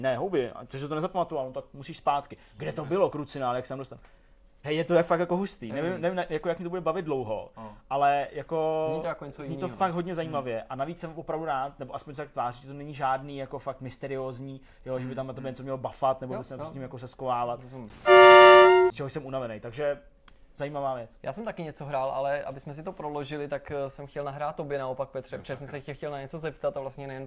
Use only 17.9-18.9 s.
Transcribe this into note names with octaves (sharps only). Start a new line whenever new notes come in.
F#4 D5 F5 A#5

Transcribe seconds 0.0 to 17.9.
Ne, houby, a ty jsi to nezapamatoval, no tak musíš zpátky. Kde to bylo, krucinál, jak jsem dostal? Hej, je to je fakt jako hustý. Nevím, nevím jako jak mi to bude bavit dlouho, No. ale jako Zní to jako něco zní to jinýho. fakt hodně zajímavě. A navíc jsem opravdu rád, nebo aspoň se tak tváří, že to není žádný jako fakt mysteriózní, jo, že by tam na tebe něco mělo bafat, nebo Jo, by se s ním jako se skovávat, Rozumím.